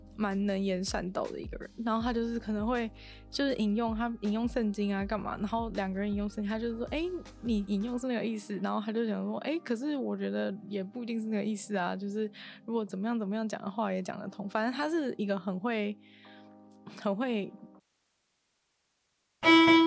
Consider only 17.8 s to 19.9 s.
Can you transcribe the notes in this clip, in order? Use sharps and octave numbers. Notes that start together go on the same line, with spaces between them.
E4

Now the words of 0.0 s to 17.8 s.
蛮能言善道的一个人，然后他就是可能会就是引用他引用圣经啊干嘛，然后两个人引用圣经，他就是说，哎、你引用是那个意思，然后他就想说，哎、可是我觉得也不一定是那个意思啊，就是如果怎么样怎么样讲的话也讲得通。反正他是一个很会很会